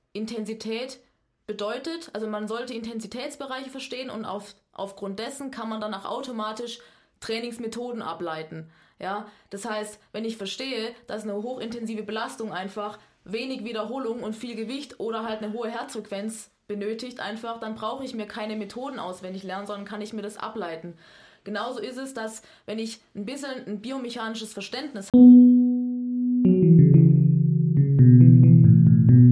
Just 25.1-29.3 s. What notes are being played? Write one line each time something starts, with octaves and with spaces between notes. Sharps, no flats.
B3
F#3
E3
C#3
E3
C#3
B2
E3
E3
A2
A2
B2